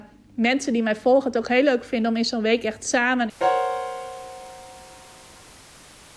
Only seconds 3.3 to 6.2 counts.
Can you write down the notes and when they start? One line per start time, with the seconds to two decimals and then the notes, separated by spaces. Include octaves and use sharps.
3.41 A#4 C5 C#5 F#5